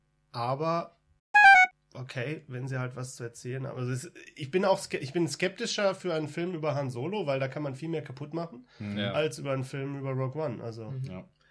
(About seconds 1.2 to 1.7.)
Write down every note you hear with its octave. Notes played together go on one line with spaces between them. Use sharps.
G#5
G5
F#5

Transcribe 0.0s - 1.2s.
Aber,